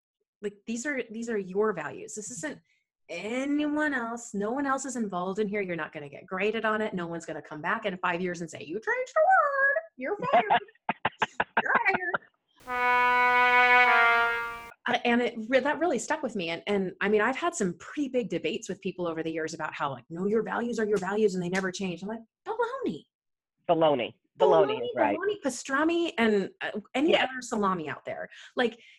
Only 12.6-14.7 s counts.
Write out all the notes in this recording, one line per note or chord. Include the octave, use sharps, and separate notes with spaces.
B3
A#3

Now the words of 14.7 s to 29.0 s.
and it that really stuck with me and and i mean i've had some pretty big debates with people over the years about how like no your values are your values and they never change i'm like baloney Baloney. Baloney is right. bologna, pastrami, and uh, any Yes. other salami out there. Like